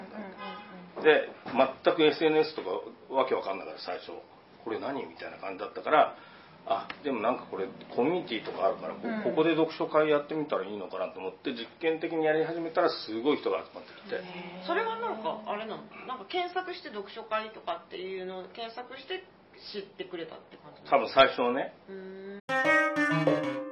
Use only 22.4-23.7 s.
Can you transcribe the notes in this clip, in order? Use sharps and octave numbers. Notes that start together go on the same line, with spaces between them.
C4
D#4 D5
D4
D#3
D3 C5
C3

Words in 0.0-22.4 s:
感じで。で 全く SNS とかわけわかんないから最初。これ何みたいな感じだったからあでもなんかこれコミュニティとかあるからこうん。ここで読書会やってみたらいいのかなと思って実験的にやり始めたらすごい人が集まってきて。それはなんかあれなの？なんか検索して読書会とかっていうのを検索して知ってくれたって感じ多分最初はね。